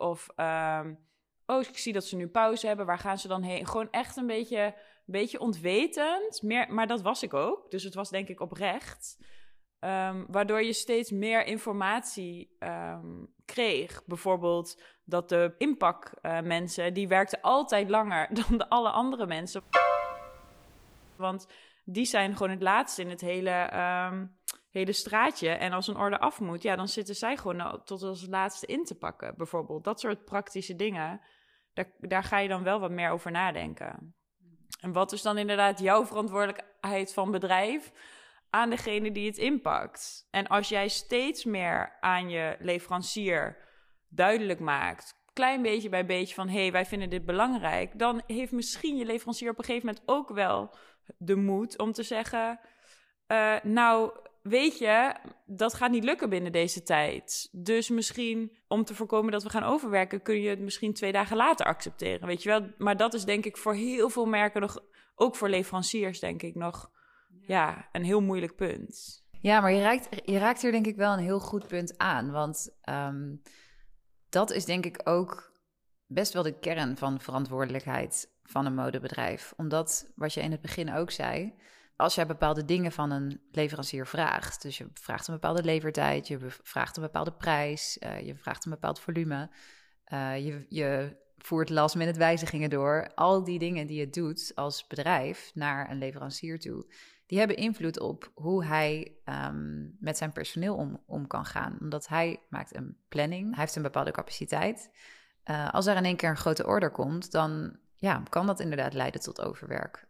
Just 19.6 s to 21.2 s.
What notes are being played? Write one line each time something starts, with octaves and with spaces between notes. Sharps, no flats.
C5 D5 F5 C6 C#6 E6